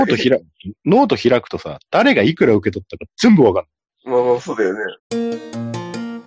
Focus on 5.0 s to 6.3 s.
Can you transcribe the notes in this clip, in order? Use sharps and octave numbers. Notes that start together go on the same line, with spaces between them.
A#3
D#4
A#2
F3
A#3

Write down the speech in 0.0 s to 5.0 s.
ノート開く、ノート開くとさ、誰がいくら受け取ったか全部わかる。まあまあ、そうだよね。